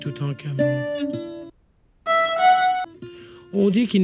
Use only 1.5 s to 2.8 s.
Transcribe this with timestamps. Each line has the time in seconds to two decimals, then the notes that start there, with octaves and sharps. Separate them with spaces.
2.07 E5
2.38 F#5